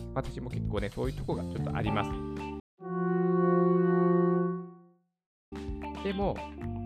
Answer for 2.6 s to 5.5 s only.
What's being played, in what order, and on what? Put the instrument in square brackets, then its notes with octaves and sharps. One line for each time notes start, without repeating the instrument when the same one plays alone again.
[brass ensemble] F3 F#4